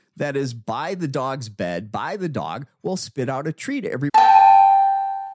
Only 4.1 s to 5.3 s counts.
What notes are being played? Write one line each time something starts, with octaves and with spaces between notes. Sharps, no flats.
G5 A5